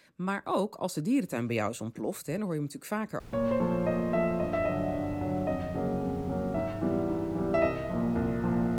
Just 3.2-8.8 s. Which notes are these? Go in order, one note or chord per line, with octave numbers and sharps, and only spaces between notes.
A#2 C#5
C5
F3 A3 C#5
A#2 D#5
F3 A3 E5
G2 D#5
E5
D3 F#3 D#5
G2
D3 F#3
F2 D#5
C#3 F#3 A#3
F2
C#3 F#3 A#3
G#2 E5
E3 G3 B3
G#2
E3 G3 B3
E5
C2 D#5
A#2 F3
C2
A#2 F3